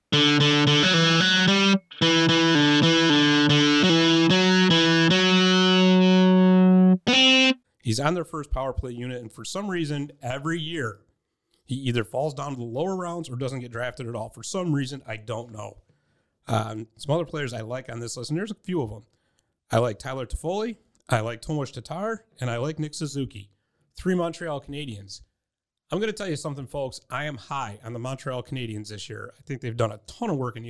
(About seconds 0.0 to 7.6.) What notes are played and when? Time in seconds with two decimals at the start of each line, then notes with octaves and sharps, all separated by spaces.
0.13 D3
0.40 D3
0.67 D3
0.83 F#3
0.94 E3
1.20 F#3
1.48 G3
2.02 E3
2.29 E3
2.55 D3
2.83 E3
3.10 D3
3.49 D3
3.84 F#3
3.89 E3
4.30 F#3
4.70 E3
5.10 F#3
7.08 B3
7.13 C4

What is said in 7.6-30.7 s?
He's on their first power play unit, and for some reason, every year, he either falls down to the lower rounds or doesn't get drafted at all. For some reason, I don't know. Um, some other players I like on this list, and there's a few of them. I like Tyler Toffoli, I like Tomas Tatar, and I like Nick Suzuki. Three Montreal Canadiens. I'm going to tell you something, folks. I am high on the Montreal Canadiens this year. I think they've done a ton of work in the